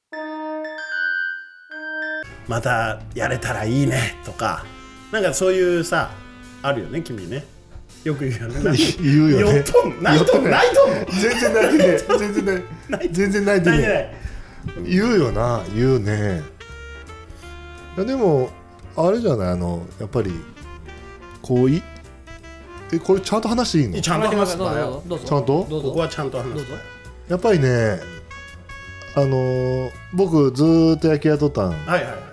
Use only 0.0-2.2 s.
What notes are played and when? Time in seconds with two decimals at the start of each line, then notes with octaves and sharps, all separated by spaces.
0.13 D#4 A6
0.65 A6
0.78 G6
0.92 F#6
1.71 D#4 G6
2.02 A6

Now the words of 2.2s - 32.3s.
またやれたらいいねとかなんかそういうさあるよね君ね。よく言うよね。言うよね。とん泣いとん泣いとん 全然ないね全然ない全然ないでね言うよな。言うね。いやでもあれじゃない？あのやっぱりこういえこれちゃんと話していいの？ちゃんと話すどうなよ。ぞどうぞ。ちゃんと？どうぞ。ここはちゃんと話す。どうぞ。やっぱりねあのー僕ずーっと野球やっとったんはいはいは